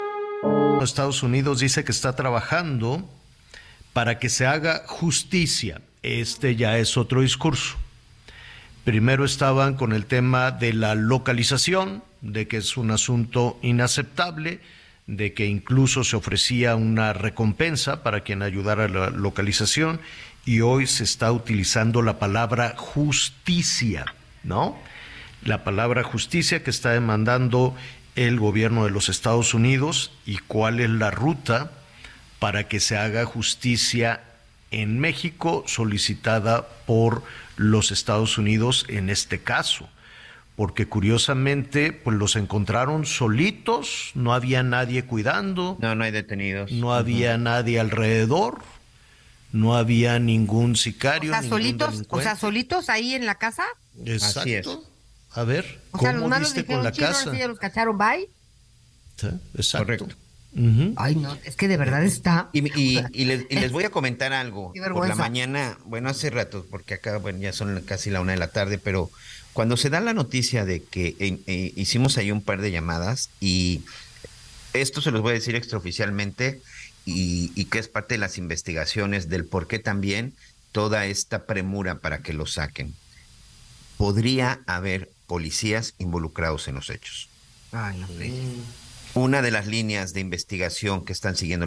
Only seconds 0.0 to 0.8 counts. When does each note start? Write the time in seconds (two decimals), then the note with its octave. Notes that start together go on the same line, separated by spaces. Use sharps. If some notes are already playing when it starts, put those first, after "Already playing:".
Already playing: G#4
0.43 C#3 G#3 D4 G#4 A4